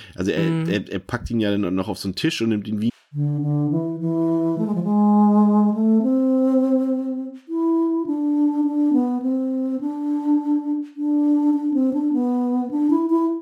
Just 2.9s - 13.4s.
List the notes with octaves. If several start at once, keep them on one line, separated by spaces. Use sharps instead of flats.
D3
D3
E3
E3
A3
G#3
F3
G#3
A3
C4
E4
D4
D4
B3
C4
D4
D4
D4
C4
D4
B3
D4
E4
E4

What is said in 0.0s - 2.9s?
Also er, mm. er, er packt ihn ja dann noch auf so einen Tisch und nimmt ihn wie